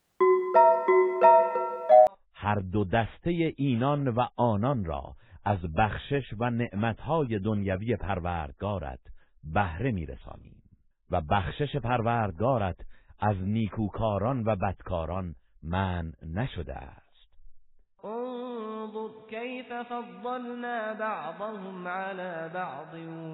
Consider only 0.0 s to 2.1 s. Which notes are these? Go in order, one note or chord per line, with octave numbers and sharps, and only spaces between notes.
F#4
B4 E5 A#5
F#4
B4 E5 A#5
B4
D#5 F#5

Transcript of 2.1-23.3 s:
هر دو دسته اینان و آنان را از بخشش و نعمتهای دنیوی پروردگارت بهره میرسانیم و بخشش پروردگارت از نیکوکاران و بدکاران من نشده است. انظر كيف فضلنا بعضهم على بعض